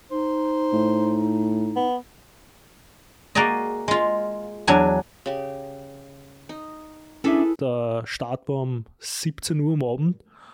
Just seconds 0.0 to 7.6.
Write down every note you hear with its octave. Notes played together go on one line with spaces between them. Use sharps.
D#4 C5
A2
B3
A#3 F#4 G#4 D5 D#5
G#3 F4
E2 F#3 D4 G#5
C#3 G4
D#4
C#4 D4 E4 G#4 A4 B4 E5